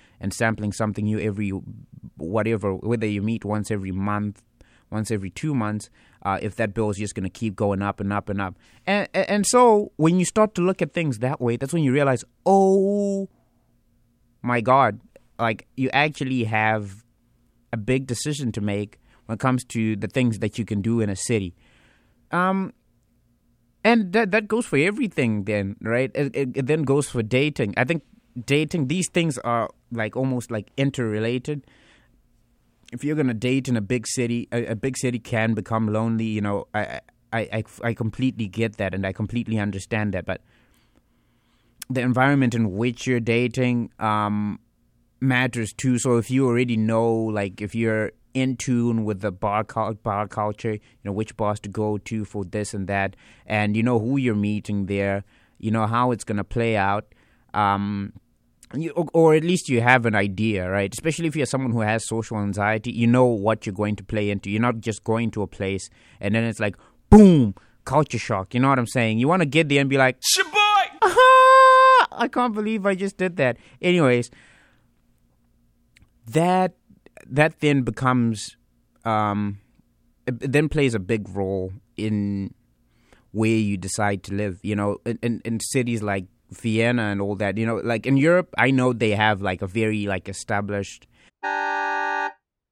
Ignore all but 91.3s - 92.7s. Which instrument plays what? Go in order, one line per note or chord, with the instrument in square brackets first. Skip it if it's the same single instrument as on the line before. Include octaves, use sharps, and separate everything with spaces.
[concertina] D4 G4 G#5 A#5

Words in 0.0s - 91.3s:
and sampling something new every whatever, whether you meet once every month, once every two months uh, if that bill is just going to keep going up and up and up. And, and so when you start to look at things that way, that's when you realize, oh my God, like you actually have a big decision to make when it comes to the things that you can do in a city. Um, and that that goes for everything then, right? It, it, it then goes for dating. I think dating these things are like almost like interrelated if you're going to date in a big city, a, a, big city can become lonely. You know, I, I, I, I completely get that and I completely understand that. But the environment in which you're dating um, matters too. So if you already know, like, if you're in tune with the bar bar culture, you know which bars to go to for this and that, and you know who you're meeting there, you know how it's to play out. Um, you, or at least you have an idea, right? Especially if you're someone who has social anxiety, you know what you're going to play into. You're not just going to a place and then it's like, boom, culture shock. You know what I'm saying? You want to get there and be like, Shaboy! I can't believe I just did that. Anyways, that that then becomes, um, then plays a big role in where you decide to live. You know, in, in, in cities like Vienna and all that. You know, like in Europe, I know they have like a very like established